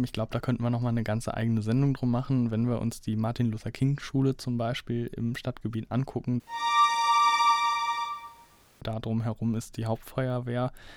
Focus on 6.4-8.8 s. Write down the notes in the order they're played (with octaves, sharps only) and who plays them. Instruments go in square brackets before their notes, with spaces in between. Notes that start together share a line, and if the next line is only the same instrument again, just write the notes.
[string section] A#5 D6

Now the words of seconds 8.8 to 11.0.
Da drumherum ist die Hauptfeuerwehr.